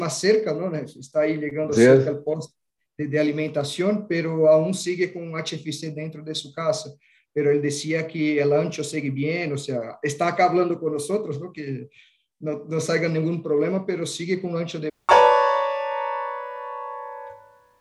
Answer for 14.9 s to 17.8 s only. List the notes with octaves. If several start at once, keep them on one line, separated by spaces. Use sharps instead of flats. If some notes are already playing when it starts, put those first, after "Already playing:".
B4 C#5 D5 A5 A#5 C#6